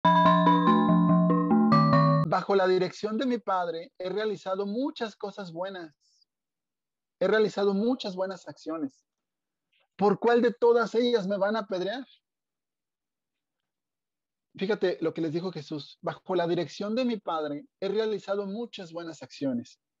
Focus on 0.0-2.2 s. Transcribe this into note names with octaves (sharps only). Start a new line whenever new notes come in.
F3 B5
B5
F3 C6
D4 B5
A3 C6
F3
F3
D4
A3
D#3 D6
D#3 C#6